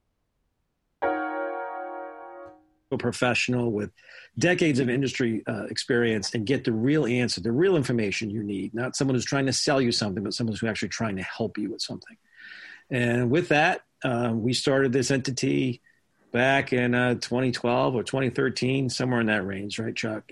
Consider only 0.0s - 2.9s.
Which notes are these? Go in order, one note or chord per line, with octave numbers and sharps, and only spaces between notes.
D#4 F4 A#4 C#5 F#5 G5